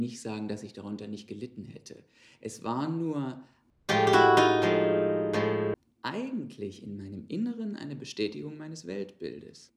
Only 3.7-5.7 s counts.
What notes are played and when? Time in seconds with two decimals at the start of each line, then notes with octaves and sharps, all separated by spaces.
3.89 A2 F3 G#3 F4 G4
4.07 G4
4.13 E4 F#4
4.37 D#4 F4
4.62 A2 F3 G#3
5.33 A2 F3 G#3